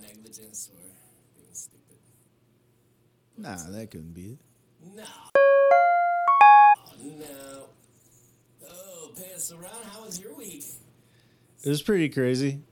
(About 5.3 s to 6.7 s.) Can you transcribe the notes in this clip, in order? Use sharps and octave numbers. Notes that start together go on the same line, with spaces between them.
C#5
F5
C#6
G#5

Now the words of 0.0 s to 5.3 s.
negligence or being stupid. Nah, that couldn't be it. No,